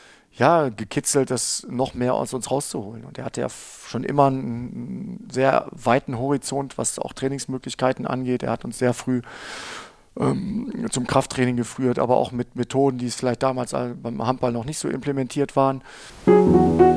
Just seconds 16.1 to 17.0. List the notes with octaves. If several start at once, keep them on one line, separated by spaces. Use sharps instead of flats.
F#3 G#4
E2
F#4
E2
F#4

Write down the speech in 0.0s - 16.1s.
ja, gekitzelt, das noch mehr aus uns rauszuholen. Und er hatte ja schon immer einen sehr weiten Horizont, was auch Trainingsmöglichkeiten angeht. Er hat uns sehr früh ähm, zum Krafttraining geführt, aber auch mit Methoden, die es vielleicht damals beim Handball noch nicht so implementiert waren.